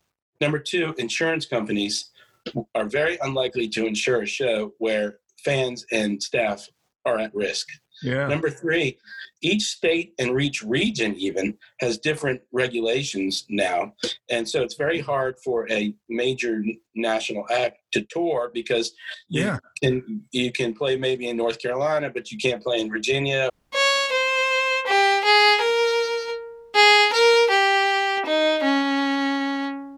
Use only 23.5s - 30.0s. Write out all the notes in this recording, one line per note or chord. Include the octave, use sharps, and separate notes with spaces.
C#5
C5
G4
G#4
A#4
G#4
A#4
G4
D#4
C#4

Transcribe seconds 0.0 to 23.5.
Number two, insurance companies are very unlikely to insure a show where fans and staff are at risk. Yeah. Number three, each state and each region even has different regulations now. And so it's very hard for a major national act to tour because yeah. you can, you can play maybe in North Carolina, but you can't play in Virginia